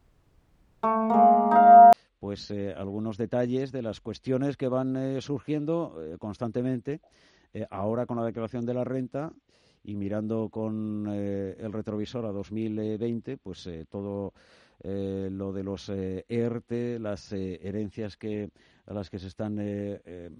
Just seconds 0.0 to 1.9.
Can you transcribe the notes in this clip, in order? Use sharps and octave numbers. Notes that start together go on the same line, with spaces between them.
A3
G#3 A#3
D#4 F5